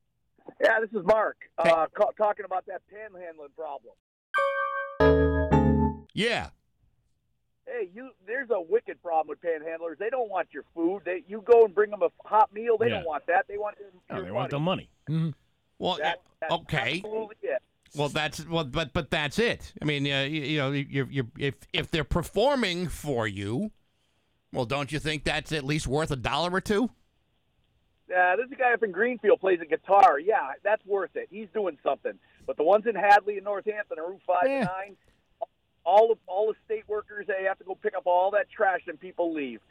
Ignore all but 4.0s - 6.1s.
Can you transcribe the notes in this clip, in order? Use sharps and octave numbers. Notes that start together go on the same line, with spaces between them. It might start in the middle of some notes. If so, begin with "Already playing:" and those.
C#5 C#6 D6 G6
D#2 C#4 A4 B4 D#5 G#6
D#2 D3 A3 C4 G#4 A5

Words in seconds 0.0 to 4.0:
Yeah, this is Mark. Uh, ca- talking about that panhandling problem.